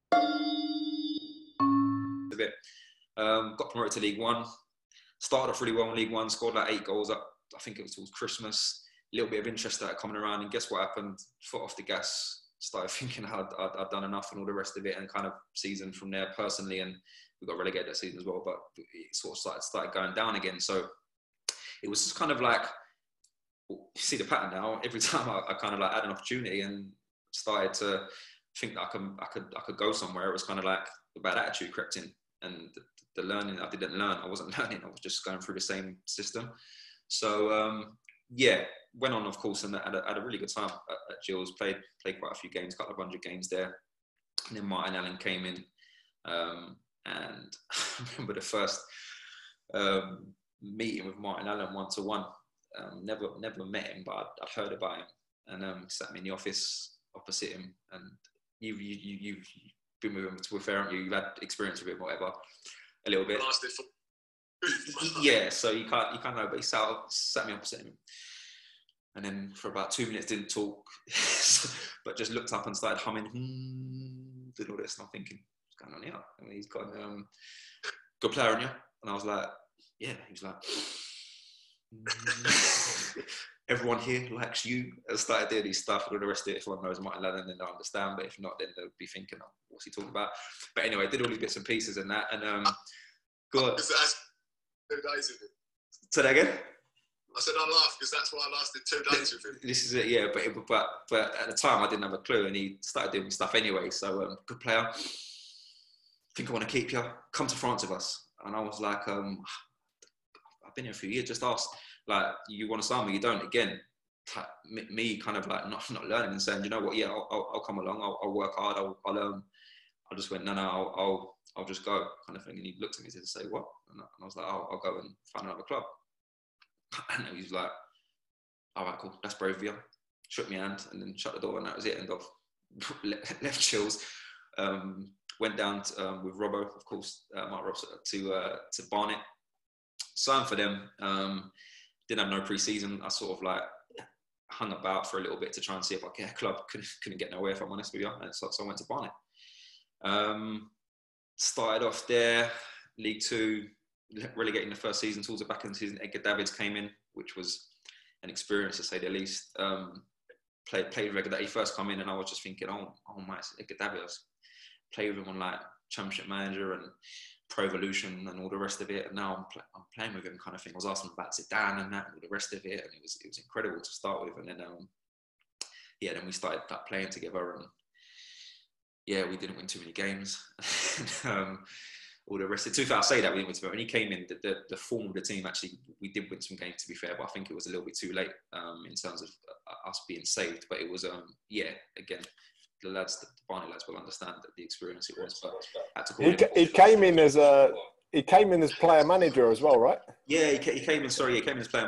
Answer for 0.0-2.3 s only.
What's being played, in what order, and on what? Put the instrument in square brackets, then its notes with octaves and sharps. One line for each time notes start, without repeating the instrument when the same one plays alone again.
[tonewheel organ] D4 D#4 [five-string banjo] F5
[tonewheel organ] A2 [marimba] C#4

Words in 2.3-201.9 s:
of it. Um, got promoted to League One. Started off really well in League One. Scored like eight goals up. I think it was towards Christmas. A little bit of interest started coming around, and guess what happened? Foot off the gas. Started thinking I'd, I'd, I'd done enough and all the rest of it, and kind of season from there personally and we got relegated that season as well, but it sort of started, started going down again. So it was just kind of like you see the pattern now. Every time I, I kind of like had an opportunity and started to think that I could I could I could go somewhere, it was kind of like the bad attitude crept in, and the, the learning I didn't learn. I wasn't learning. I was just going through the same system. So um, yeah, went on of course and had a, had a really good time at, at Gills. Played played quite a few games, got a hundred games there. And then Martin Allen came in, um, and I remember the first um, meeting with Martin Allen one to one. Never never met him, but I'd, I'd heard about him, and um, sat me in the office opposite him. And you you you you've been with him to a fair, you? You've had experience with him, whatever, a little bit. yeah, so you can't you can't know, but he sat, sat me opposite him and then for about two minutes didn't talk, but just looked up and started humming, hmm, did all this, and I'm thinking, going on here? I mean, he's got um, good player on you, and I was like, yeah. He was like, everyone here likes you. I started doing these stuff, and all the rest of it. If one knows Martin Allen, then they'll understand. But if not, then they'll be thinking, oh, what's he talking about? But anyway, I did all these bits and pieces and that, and um, good. Two days of it. Say that again. I said I laughed because that's why I lasted two days with him. This is it, yeah. But but but at the time I didn't have a clue, and he started doing stuff anyway. So um, good player. Think I want to keep you. Come to France with us. And I was like, um, I've been here a few years. Just ask, like, you want to sign me? You don't. Again, me kind of like not not learning and saying, you know what? Yeah, I'll, I'll, I'll come along. I'll, I'll, work hard. I'll, I'll um, I just went, no, no, I'll, I'll, just go, kind of thing. And he looked at me and said, say what? And I was like, I'll, I'll go and find another club. And he was like, all right, cool, that's brave of you. Shook my hand and then shut the door, and that was it. End of left Gills. Um, went down to, um, with Robbo, of course, uh, Mark Robson, to uh, to Barnet. Signed for them. Um, didn't have no pre-season. I sort of like hung about for a little bit to try and see if I could get a club. Couldn't, couldn't get nowhere, if I'm honest with you. So, so I went to Barnet. Um, started off there, League Two, relegating the first season towards the back end of the season. Edgar Davids came in, which was an experience to say the least. Um, played played regular. He first come in, and I was just thinking, oh, oh my, Edgar Davids. Played with him on like Championship Manager and Pro Evolution and all the rest of it. And now I'm, pl- I'm playing with him, kind of thing. I was asking about Zidane and that and all the rest of it, and it was it was incredible to start with. And then um, yeah, then we started like, playing together, and yeah, we didn't win too many games. um, all the rest of it. Too far to say that we didn't win too many. when he came in, the, the, the, form of the team actually, we did win some games to be fair, but I think it was a little bit too late um, in terms of uh, us being saved. But it was, um, yeah, again, the lads, the Barnet lads will understand that the experience it was. But had to call he, him. he came in as a he came in as player manager as well, right? Yeah, he, he came in. Sorry, he came in as player